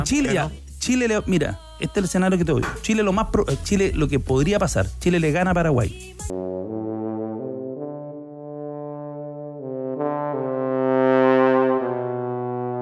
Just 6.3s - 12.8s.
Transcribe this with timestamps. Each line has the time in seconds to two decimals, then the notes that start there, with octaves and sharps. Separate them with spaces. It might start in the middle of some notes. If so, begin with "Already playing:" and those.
Already playing: F#2
6.66 A2
7.39 C3
7.76 D3
8.13 D3
9.60 C3
9.97 D3
10.34 C3
11.81 B2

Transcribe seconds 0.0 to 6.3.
Chile, ya, Chile le, mira, este es el escenario que te doy. Chile lo más pro- eh, Chile lo que podría pasar, Chile le gana a Paraguay